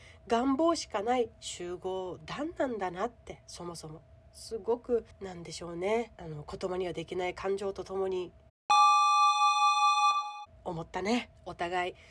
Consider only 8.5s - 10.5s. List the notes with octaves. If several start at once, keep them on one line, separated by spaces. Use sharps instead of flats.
G#5 D6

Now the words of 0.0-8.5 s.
願望しかない集合団なんだなって、そもそも。すごく、なんでしょうね。あの、言葉にはできない感情とともに